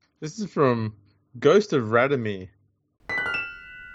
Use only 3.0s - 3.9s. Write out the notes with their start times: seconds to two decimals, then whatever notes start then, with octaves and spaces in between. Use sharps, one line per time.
3.09 B6
3.18 F#6
3.26 F6
3.34 E7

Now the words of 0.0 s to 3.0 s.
This is from Ghost of Radomir.